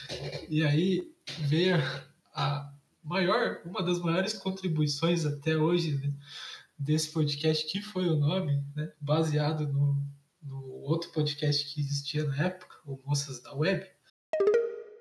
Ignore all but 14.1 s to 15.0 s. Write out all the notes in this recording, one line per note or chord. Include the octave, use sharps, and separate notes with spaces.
D#5
G4
G#4
A#4